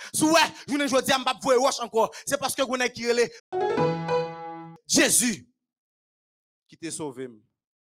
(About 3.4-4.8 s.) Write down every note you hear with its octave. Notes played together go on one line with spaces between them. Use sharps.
F#4
G#4
A4
E3 B4
B4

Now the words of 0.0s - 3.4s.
Sous ouais, je ne dis m'pas voué roche encore, c'est parce que gon qui relé